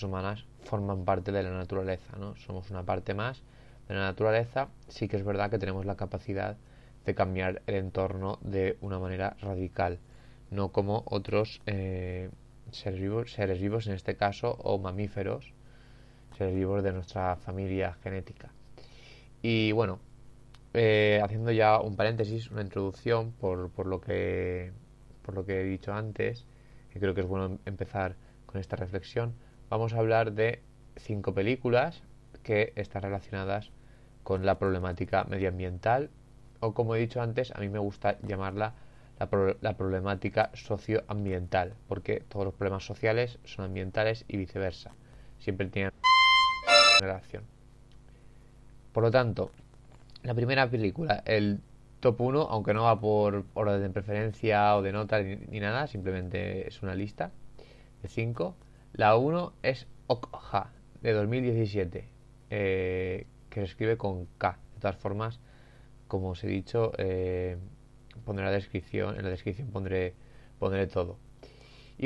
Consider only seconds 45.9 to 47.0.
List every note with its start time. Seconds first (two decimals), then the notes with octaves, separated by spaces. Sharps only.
46.04 C6
46.67 D5 F5 E6